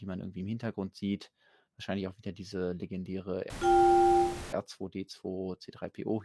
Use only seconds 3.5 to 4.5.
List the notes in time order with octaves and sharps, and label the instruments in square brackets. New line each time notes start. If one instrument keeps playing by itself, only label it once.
[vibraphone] F4 G5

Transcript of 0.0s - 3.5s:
die man irgendwie im Hintergrund sieht. Wahrscheinlich auch wieder diese legendäre